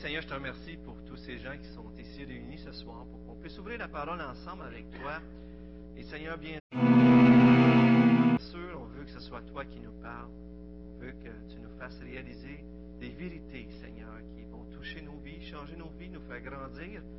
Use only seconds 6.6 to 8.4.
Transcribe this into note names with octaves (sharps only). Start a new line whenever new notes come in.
C3 E3 A#3 B3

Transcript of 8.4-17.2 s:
sûr, on veut que ce soit toi qui nous parles. On veut que tu nous fasses réaliser des vérités, Seigneur, qui vont toucher nos vies, changer nos vies, nous faire grandir,